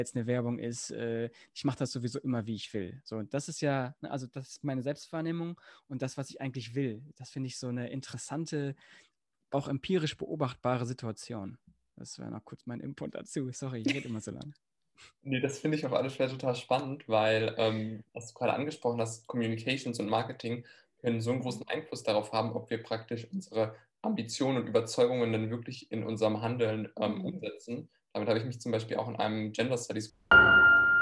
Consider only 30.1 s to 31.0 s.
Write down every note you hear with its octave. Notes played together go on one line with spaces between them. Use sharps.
F6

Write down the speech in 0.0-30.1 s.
jetzt eine Werbung ist. Äh, ich mache das sowieso immer, wie ich will. So, und das ist ja, ne, also das ist meine Selbstwahrnehmung und das, was ich eigentlich will. Das finde ich so eine interessante, auch empirisch beobachtbare Situation. Das wäre noch kurz mein Input dazu. Sorry, ich rede immer so lange. Nee, das finde ich auf alle Fälle total spannend, weil, ähm, was du gerade angesprochen hast, Communications und Marketing können so einen großen Einfluss darauf haben, ob wir praktisch unsere Ambitionen und Überzeugungen dann wirklich in unserem Handeln ähm, mhm. umsetzen. Damit habe ich mich zum Beispiel auch in einem Gender Studies